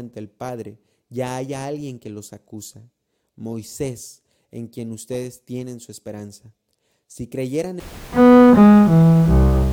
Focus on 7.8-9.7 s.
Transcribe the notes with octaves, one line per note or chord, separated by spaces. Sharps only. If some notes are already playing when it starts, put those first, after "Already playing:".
B3
G#3
E3
C2